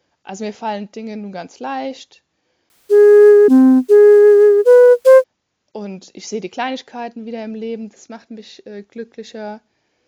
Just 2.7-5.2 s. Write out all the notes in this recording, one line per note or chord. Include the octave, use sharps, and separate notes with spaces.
G#4
C4
G#4
B4
C5